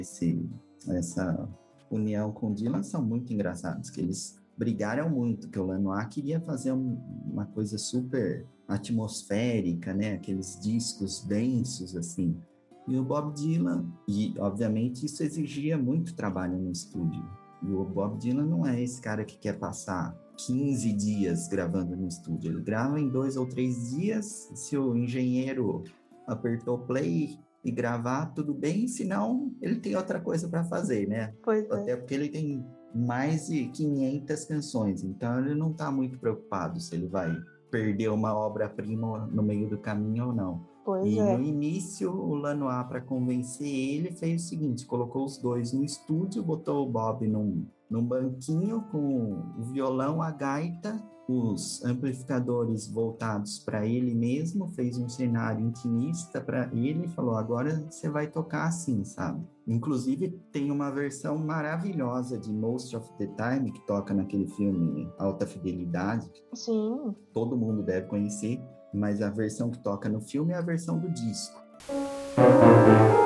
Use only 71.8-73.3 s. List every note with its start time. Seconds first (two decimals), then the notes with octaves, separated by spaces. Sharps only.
71.89 C#4
72.37 B2 C4 D4
72.49 C#4 D#4
72.61 A#2 D4 E4
72.73 F4 G4
72.85 A2 G4 A4
73.09 G#4 A#4